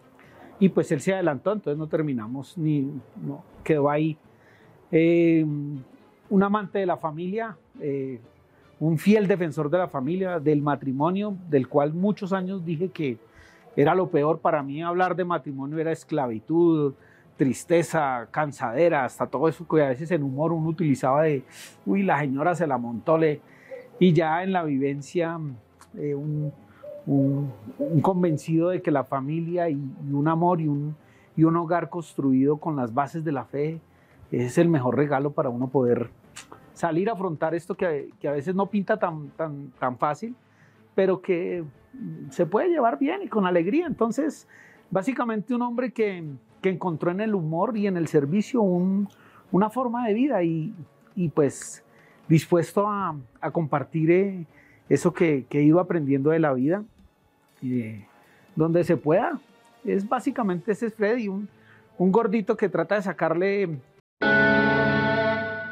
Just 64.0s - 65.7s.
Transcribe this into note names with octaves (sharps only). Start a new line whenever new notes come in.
E2 G#2 C#3 G#3 A3 C#4 F#6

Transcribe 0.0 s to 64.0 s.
y pues él se adelantó, entonces no terminamos ni no, quedó ahí. Eh, un amante de la familia, eh, un fiel defensor de la familia, del matrimonio, del cual muchos años dije que era lo peor para mí hablar de matrimonio, era esclavitud, tristeza, cansadera, hasta todo eso que a veces en humor uno utilizaba de, uy, la señora se la montó, le... y ya en la vivencia eh, un, convencido de que la familia y, un amor y un, hogar construido con las bases de la fe es el mejor regalo para uno poder salir a afrontar esto que, a veces no pinta tan, tan, fácil, pero que se puede llevar bien y con alegría. Entonces, básicamente un hombre que, que encontró en el humor y en el servicio una forma de vida y, pues dispuesto a, compartir eh, eso que, que, he ido aprendiendo de la vida, y donde se pueda. Es básicamente ese es Freddy, un, un gordito que trata de sacarle